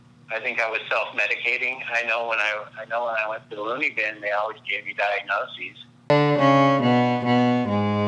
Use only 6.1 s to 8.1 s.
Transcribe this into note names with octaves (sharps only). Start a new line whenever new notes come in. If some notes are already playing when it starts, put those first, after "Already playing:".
Already playing: D3 D4
C#3 C#4
B2 B3
B2 B3
G#2 G#3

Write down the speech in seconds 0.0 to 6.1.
I think I was self medicating. I know when I I know when I went to the loony bin, they always gave me diagnoses,